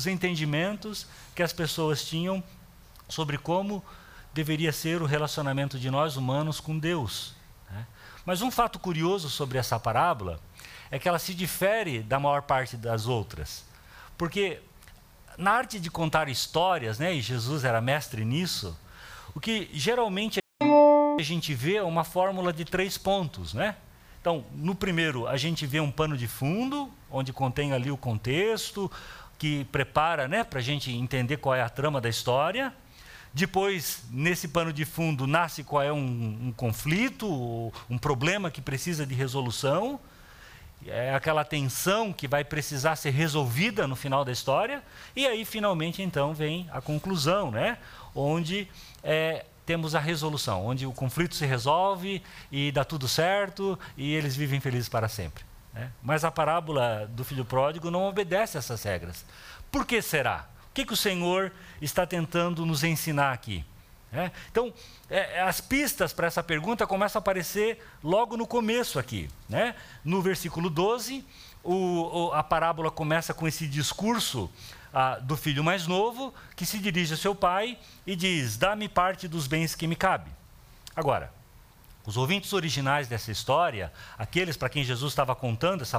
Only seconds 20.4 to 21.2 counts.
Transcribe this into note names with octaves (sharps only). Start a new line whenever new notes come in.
D4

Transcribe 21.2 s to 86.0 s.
a gente vê é uma fórmula de três pontos. Né? Então, no primeiro, a gente vê um pano de fundo, onde contém ali o contexto, que prepara né, para a gente entender qual é a trama da história. Depois, nesse pano de fundo, nasce qual é um, um conflito, um problema que precisa de resolução. É aquela tensão que vai precisar ser resolvida no final da história. E aí, finalmente, então, vem a conclusão, né? onde é, temos a resolução, onde o conflito se resolve e dá tudo certo e eles vivem felizes para sempre. Né? Mas a parábola do filho pródigo não obedece a essas regras. Por que será? Que, que o Senhor está tentando nos ensinar aqui? É? Então, é, as pistas para essa pergunta começam a aparecer logo no começo aqui. Né? No versículo 12, o, o, a parábola começa com esse discurso ah, do filho mais novo, que se dirige a seu pai e diz: Dá-me parte dos bens que me cabe. Agora, os ouvintes originais dessa história, aqueles para quem Jesus estava contando essa